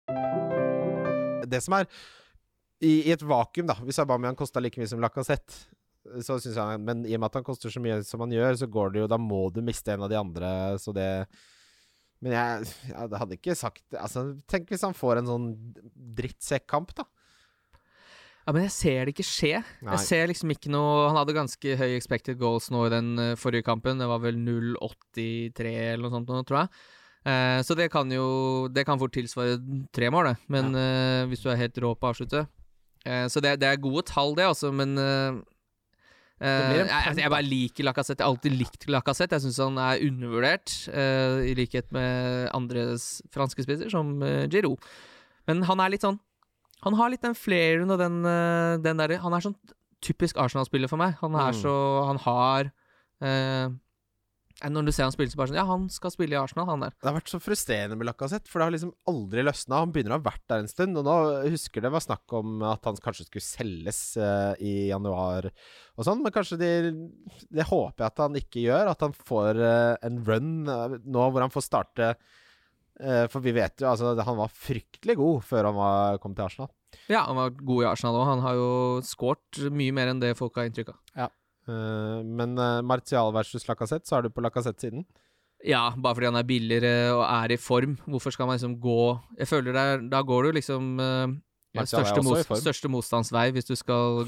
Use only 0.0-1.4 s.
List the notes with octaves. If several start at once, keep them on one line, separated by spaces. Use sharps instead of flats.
C3 E5
G5
E5
E3 G3
C5
C3 D5
E3 G3
C5
C3 D5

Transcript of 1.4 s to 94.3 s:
det som er i, I et vakuum, da, hvis Aubameyang kosta like mye som Lacassette, så syns jeg Men i og med at han koster så mye som han gjør, så går det jo Da må du miste en av de andre, så det Men jeg, jeg hadde ikke sagt Altså, tenk hvis han får en sånn drittsekkamp, da. Ja, men jeg ser det ikke skje. Nei. Jeg ser liksom ikke noe Han hadde ganske høy expected goals nå i den eh, forrige kampen. Det var vel 0,83 eller noe sånt nå, tror jeg. Eh, så det kan jo Det kan fort tilsvare tre mål, det. Men eh, hvis du er helt rå på å avslutte. Eh, så det, det er gode tall, det, altså, men eh, Eh, jeg, jeg bare liker Lacassette. Jeg har alltid likt Lacassette. Jeg syns han er undervurdert, i likhet med andre franske spisser, som Giroud. Men han er litt sånn Han har litt den flairen og den, den derre Han er sånn typisk Arsenal-spiller for meg. Han er Mm. så Han har Når du ser han spille, så bare sånn Ja, han skal spille i Arsenal, han der. Det har vært så frustrerende med Lacassette, for det har liksom aldri løsna. Han begynner å ha vært der en stund, og nå husker det var snakk om at han kanskje skulle selges uh, i januar og sånn, men kanskje det Det håper jeg at han ikke gjør, at han får uh, en run uh, nå hvor han får starte eh, For vi vet jo, altså, han var fryktelig god før han var, kom til Arsenal. Ja, han var god i Arsenal òg. Han har jo skåret mye mer enn det folk har inntrykk av. Eh, men uh, Martial versus Lacassette, så er du på Lacassette-siden. Ja, bare fordi han er billigere og er i form. Hvorfor skal man liksom gå Jeg føler det er Da går du liksom eh, største, mot, største motstandsvei hvis du skal